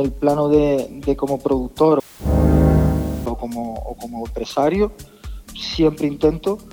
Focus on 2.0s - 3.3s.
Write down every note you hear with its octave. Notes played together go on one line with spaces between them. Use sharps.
G#1 D2 D#3 G3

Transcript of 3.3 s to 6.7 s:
o como, o como empresario, siempre intento